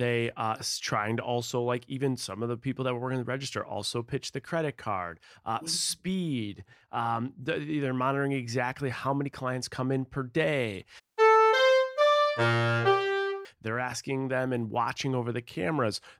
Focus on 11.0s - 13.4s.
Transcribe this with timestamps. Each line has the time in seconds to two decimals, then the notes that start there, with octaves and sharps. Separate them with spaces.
11.18 A4
11.53 C5
11.98 D5
12.37 A#2
12.85 G4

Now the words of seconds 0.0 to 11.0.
they uh, trying to also like even some of the people that were working the register also pitch the credit card, uh, mm-hmm. speed? Um, they're monitoring exactly how many clients come in per day.